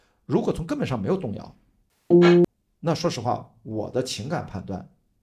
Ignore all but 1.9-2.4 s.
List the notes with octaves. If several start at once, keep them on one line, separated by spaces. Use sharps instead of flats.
F3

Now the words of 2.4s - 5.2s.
那说实话，我的情感判断